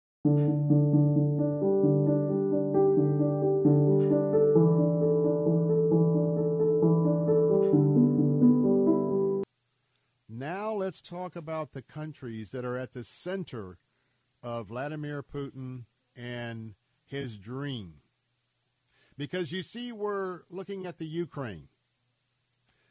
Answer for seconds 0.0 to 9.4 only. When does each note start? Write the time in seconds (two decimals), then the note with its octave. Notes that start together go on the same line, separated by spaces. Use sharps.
0.25 D3
0.48 D3
0.70 D3
0.93 D3
1.16 D3
1.38 D4
1.61 G3
1.83 D3
2.06 D4
2.29 G3
2.51 D4
2.74 G4
2.97 D3
3.19 D4
3.42 G4
3.65 D3
3.87 G3
4.10 D4
4.33 A4
4.55 E3
4.78 D4
5.01 A4
5.24 D4
5.46 E3
5.69 A4
5.91 E3
6.14 D4
6.36 A4
6.59 A4
6.82 E3
7.04 D4
7.27 A4
7.50 G3
7.73 D3
7.96 B3
8.18 D3
8.41 B3
8.64 G3
8.86 E4
9.09 G3